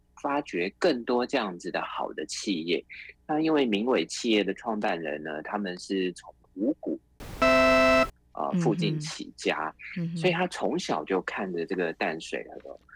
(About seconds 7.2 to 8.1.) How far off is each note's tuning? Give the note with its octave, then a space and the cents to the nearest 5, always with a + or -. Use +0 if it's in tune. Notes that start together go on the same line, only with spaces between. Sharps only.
C4 -20 E5 +0